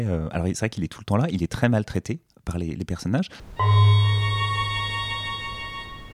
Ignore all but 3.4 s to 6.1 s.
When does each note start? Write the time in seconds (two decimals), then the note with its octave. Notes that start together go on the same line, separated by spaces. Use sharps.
3.60 G#2 A#5 C#6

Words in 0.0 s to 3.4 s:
alors c'est vrai qu'il est tout le temps là, il est très maltraité par les, personnages.